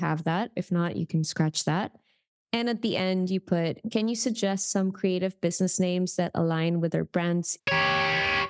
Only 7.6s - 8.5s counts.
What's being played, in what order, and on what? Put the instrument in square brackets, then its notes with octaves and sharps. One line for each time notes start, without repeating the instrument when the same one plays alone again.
[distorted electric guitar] G4 C#5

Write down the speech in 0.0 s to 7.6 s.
have that. If not, you can scratch that. And at the end, you put, can you suggest some creative business names that align with our brand's